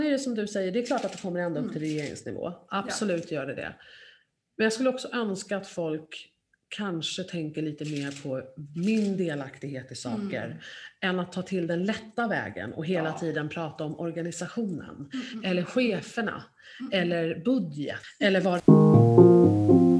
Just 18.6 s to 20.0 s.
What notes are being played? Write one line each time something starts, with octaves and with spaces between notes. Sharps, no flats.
D#3 G#3
A#2
F3 A#3 F4
G#2
F3 C4 F4